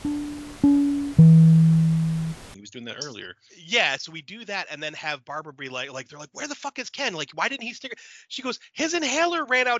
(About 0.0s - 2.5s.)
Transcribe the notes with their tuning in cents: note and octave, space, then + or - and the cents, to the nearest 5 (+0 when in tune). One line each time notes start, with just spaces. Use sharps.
D4 +0
C#4 +45
E3 -30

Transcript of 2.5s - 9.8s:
He was doing that earlier. Yeah, so we do that and then have Barbara be like, like they're like, where the fuck is Ken? Like, why didn't he stick? She goes, his inhaler ran out.